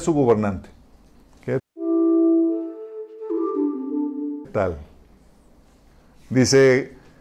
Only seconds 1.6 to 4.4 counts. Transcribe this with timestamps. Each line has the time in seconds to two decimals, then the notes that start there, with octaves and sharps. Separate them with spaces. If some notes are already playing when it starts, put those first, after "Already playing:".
1.77 E4 G4
2.48 A4
3.19 A4
3.30 E4
3.37 G4
3.55 D4
3.73 C4
3.90 D4 A4
4.14 D4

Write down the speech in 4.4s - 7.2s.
tal? Dice